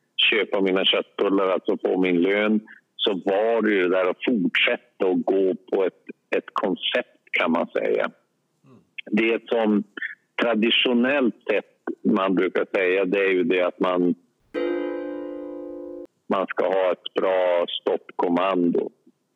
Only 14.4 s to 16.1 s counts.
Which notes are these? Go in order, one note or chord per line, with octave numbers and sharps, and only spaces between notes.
D4 F4 A4 B4 C5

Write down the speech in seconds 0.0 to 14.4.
köpa mina köttbullar, alltså få min lön. Så var det ju där att fortsätta att gå på ett, ett koncept kan man säga. Det som traditionellt sett man brukar säga det är ju det att man